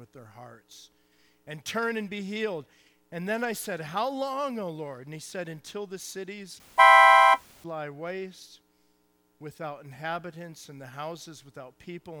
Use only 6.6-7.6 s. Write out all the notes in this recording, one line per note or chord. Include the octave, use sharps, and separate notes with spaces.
E5 G5 B5 C6